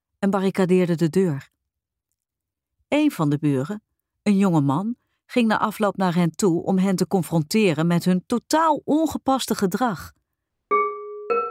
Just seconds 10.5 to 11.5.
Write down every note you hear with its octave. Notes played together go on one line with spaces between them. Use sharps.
G#4
A#4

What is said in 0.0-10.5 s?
en barricadeerden de deur. Een van de buren, een jonge man, ging na afloop naar hen toe om hen te confronteren met hun totaal ongepaste gedrag.